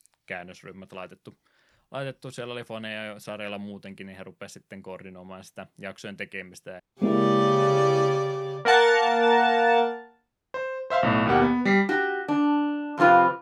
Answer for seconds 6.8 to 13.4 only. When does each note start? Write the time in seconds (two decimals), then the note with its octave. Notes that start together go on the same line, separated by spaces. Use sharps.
7.02 C#3 G#3 A#3 E4 G4 D5
8.65 A#3 A#4 F#5 A5
10.54 C5
10.90 C5 E5 F5 C6
11.03 B1 A2
11.26 D#2 B2 A#3 G4 F#5
11.42 B3
11.65 G3 B6 C7
11.89 F#4 G4
12.28 D4
12.98 F2 C3 C4 F4 B4